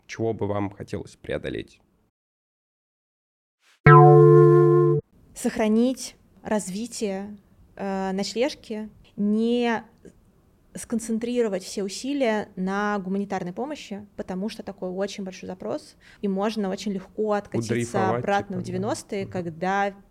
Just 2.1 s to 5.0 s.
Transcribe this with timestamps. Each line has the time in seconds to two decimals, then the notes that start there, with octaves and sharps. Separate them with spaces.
3.86 D3 F4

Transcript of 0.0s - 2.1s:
Чего бы вам хотелось преодолеть?